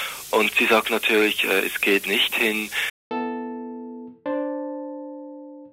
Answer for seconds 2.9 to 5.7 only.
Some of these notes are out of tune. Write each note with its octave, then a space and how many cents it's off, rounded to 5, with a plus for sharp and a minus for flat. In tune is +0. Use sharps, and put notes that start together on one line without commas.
B3 +0 E4 +10 A4 +0
D4 +0 C5 +0 A5 +0